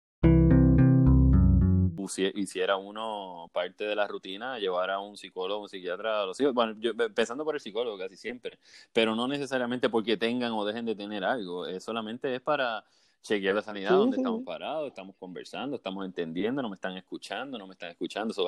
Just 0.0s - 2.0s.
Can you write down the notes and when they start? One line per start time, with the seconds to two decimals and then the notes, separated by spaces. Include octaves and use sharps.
0.23 C2 E3
0.51 C3
0.78 C3
1.06 C2
1.33 F#2
1.61 F#2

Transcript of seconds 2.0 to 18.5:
hiciera uno parte de la rutina, llevar a un psicólogo, un psiquiatra, a los hijos, bueno, yo, empezando por el psicólogo casi siempre, pero no necesariamente porque tengan o dejen de tener algo, es solamente es para chequear la sanidad, donde estamos parados, estamos conversando, estamos entendiendo, no me están escuchando, no me están escuchando.